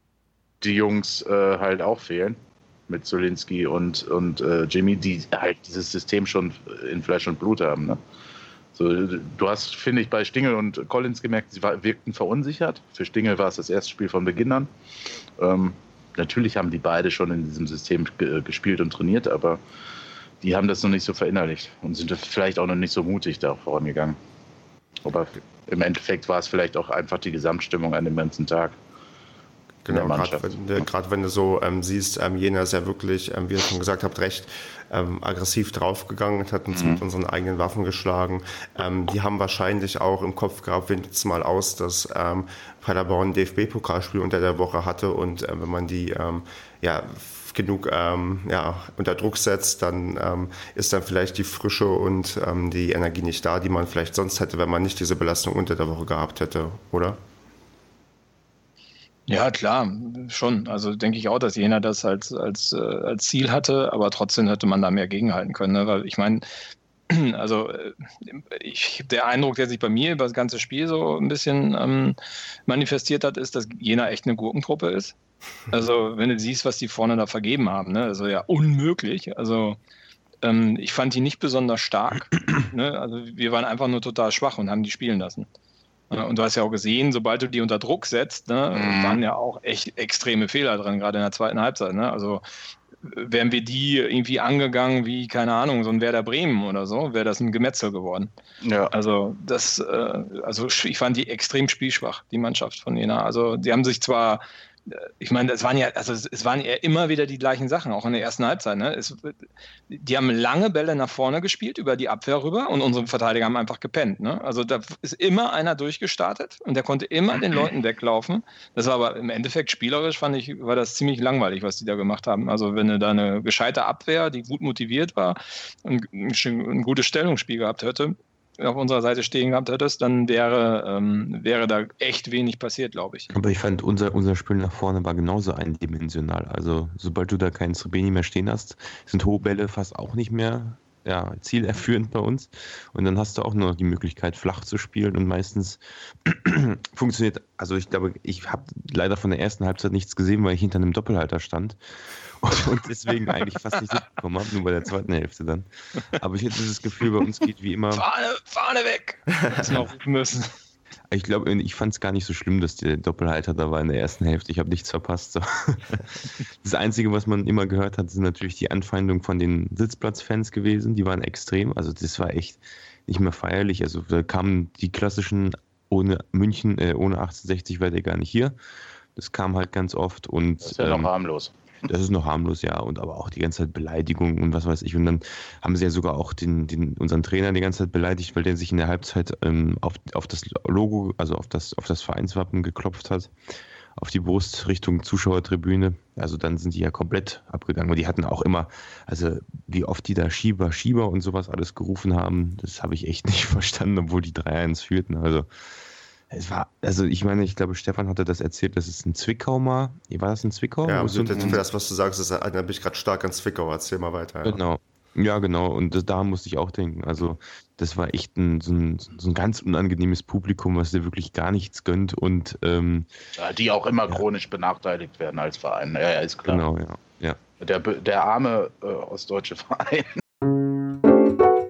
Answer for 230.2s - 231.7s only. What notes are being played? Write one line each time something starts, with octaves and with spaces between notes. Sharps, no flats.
C#3
A3 C#4 D4 F4 G4 C5
F#4 A4 B4 F#5